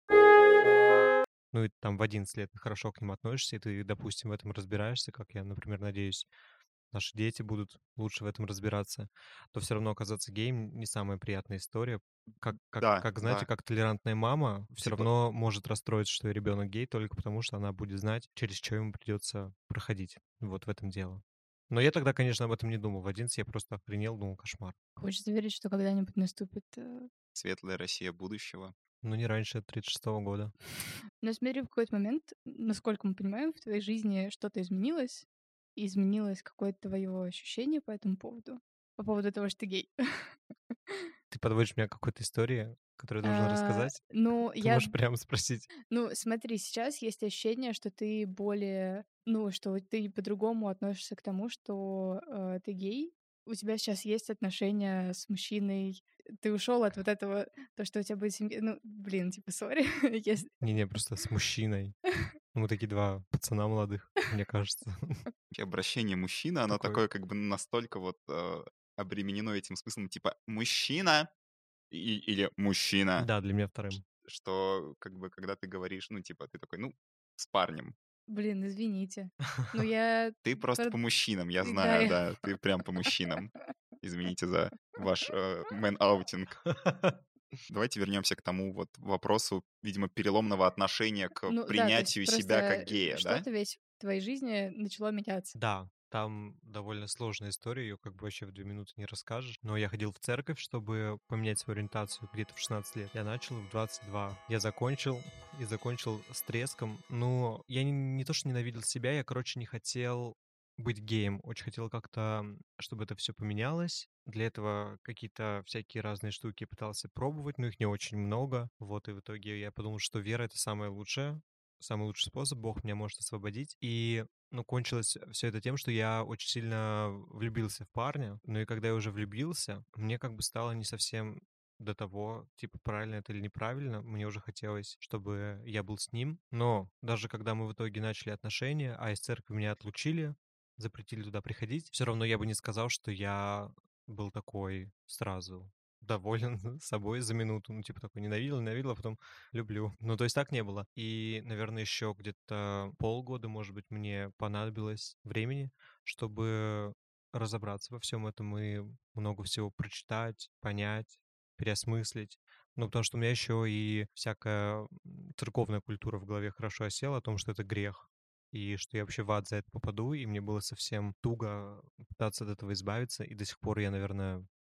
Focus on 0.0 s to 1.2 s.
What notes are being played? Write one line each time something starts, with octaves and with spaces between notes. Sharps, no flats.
C2 G#4
C2
B2 G#4
C4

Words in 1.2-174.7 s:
ну и там в 11 лет ты хорошо к ним относишься, и ты, допустим, в этом разбираешься, как я, например, надеюсь, наши дети будут лучше в этом разбираться, то все равно оказаться геем не самая приятная история. Как, как, Да, как знаете, да. как толерантная мама все Типа- равно может расстроиться, что ребенок гей, только потому что она будет знать, через что ему придется проходить. Вот в этом дело. Но я тогда, конечно, об этом не думал. В 11 я просто охренел, думал, кошмар. Хочется верить, что когда-нибудь наступит... э, Светлая Россия будущего. Но не раньше 36 года. Но смотри, в какой-то момент, насколько мы понимаем, в твоей жизни что-то изменилось, изменилось какое-то твое ощущение по этому поводу, по поводу того, что ты гей. Ты подводишь меня к какой-то истории, которую я должен А, рассказать? Ну, Ты я... можешь прямо спросить. Ну, смотри, сейчас есть ощущение, что ты более... Ну, что ты по-другому относишься к тому, что э, ты гей. У тебя сейчас есть отношения с мужчиной. Ты ушел от вот этого, то, что у тебя будет семья. Ну, блин, типа, сори. если- Не-не, просто с мужчиной. Мы такие два пацана молодых, мне кажется. Обращение мужчина, оно Такое. как бы настолько вот э, обременено этим смыслом, типа мужчина или мужчина, Да, для меня вторым. что как бы когда ты говоришь, ну типа ты такой, ну с парнем, Блин, извините. Ну, я... ты просто Про- по мужчинам, я знаю, да, ты прям по мужчинам. Извините за ваш э, мини-аутинг. Давайте вернемся к тому вот вопросу, видимо, переломного отношения к Ну, да, принятию себя как гея, да? Что-то весь в твоей жизни начало меняться. Да, там довольно сложная история, ее как бы вообще в две минуты не расскажешь. Но я ходил в церковь, чтобы поменять свою ориентацию где-то в 16 лет. Я начал в 22. Я закончил и закончил с треском. Но я не, не то, что ненавидел себя, я, короче, не хотел быть геем. Очень хотел как-то, чтобы это все поменялось. Для этого какие-то всякие разные штуки пытался пробовать, но их не очень много. Вот, и в итоге я подумал, что вера— это самое лучшее, самый лучший способ, Бог меня может освободить. И ну, кончилось все это тем, что я очень сильно влюбился в парня. Ну и когда я уже влюбился, мне как бы стало не совсем до того, типа, правильно это или неправильно. Мне уже хотелось, чтобы я был с ним. Но даже когда мы в итоге начали отношения, а из церкви меня отлучили, запретили туда приходить, все равно я бы не сказал, что я был такой сразу доволен собой за минуту. Ну, типа такой ненавидел, ненавидел, а потом люблю. Ну, то есть так не было. И, наверное, еще где-то полгода, может быть, мне понадобилось времени, чтобы разобраться во всем этом и много всего прочитать, понять, переосмыслить. Ну, потому что у меня еще и всякая церковная культура в голове хорошо осела о том, что это грех и что я вообще в ад за это попаду, и мне было совсем туго пытаться от этого избавиться, и до сих пор я, наверное,